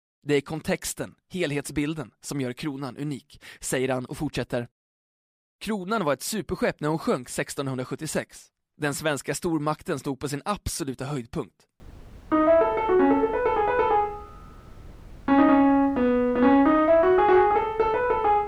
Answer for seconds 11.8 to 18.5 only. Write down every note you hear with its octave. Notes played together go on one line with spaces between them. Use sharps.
D#4
E4
A4
A4
F#4
C#4
A4
A4
B4
A4
G#4
B4
A4
G#4
C#4
D#4
C#4
B3
B3
C#4
D#4
E4
F#4
G#4
F#4
G#4
G#4
A4
A4
B4
A4
G#4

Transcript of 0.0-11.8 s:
Det är kontexten, helhetsbilden, som gör kronan unik, säger han och fortsätter. Kronan var ett superskepp när hon sjönk 1676. Den svenska stormakten stod på sin absoluta höjdpunkt.